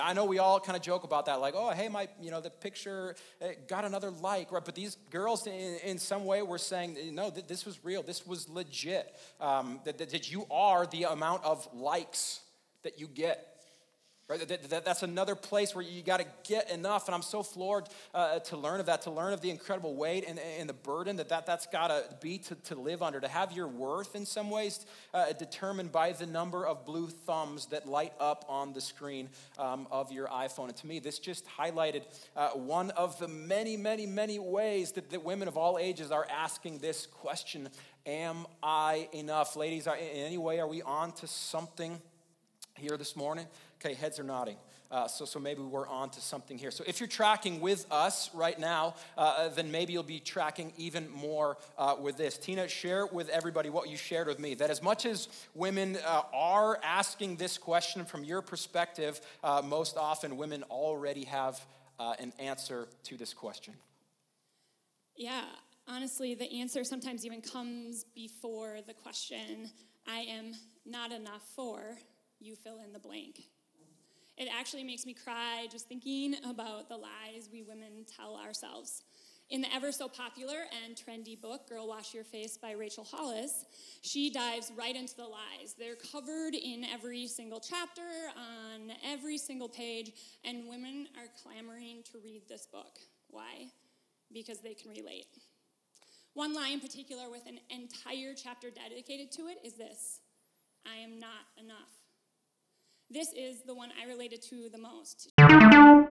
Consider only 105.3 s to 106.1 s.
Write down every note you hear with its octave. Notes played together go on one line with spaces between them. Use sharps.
D3
D#4
A3
D4